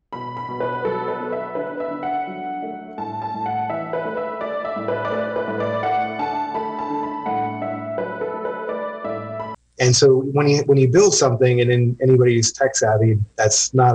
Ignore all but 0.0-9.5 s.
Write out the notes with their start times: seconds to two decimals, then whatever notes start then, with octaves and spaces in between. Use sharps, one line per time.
0.13 B2 B5
0.37 B5
0.49 B2
0.60 B4
0.84 F#3 A4
1.08 B4
1.20 B3
1.32 E5
1.55 D3 B4
1.80 E5
1.91 D3
2.03 F#5
2.27 F#3
2.62 A3
2.98 A2 A5
3.22 A5
3.34 A2
3.46 F#5
3.70 E3 E5
3.93 B4
4.05 A3
4.17 E5
4.41 A3 D5
4.65 E5
4.76 A2
4.88 B4
5.05 D5
5.12 A3 B4
5.36 B4
5.48 A2
5.60 D5
5.83 A3 F#5
6.19 D3 A5
6.54 A3 B5
6.79 A5
6.90 D3
7.03 B5
7.26 A2 F#5
7.62 A2 E5
7.98 F#3 B4
8.21 A4
8.34 A3
8.45 B4
8.68 A3 D5
9.04 A2 E5
9.40 B5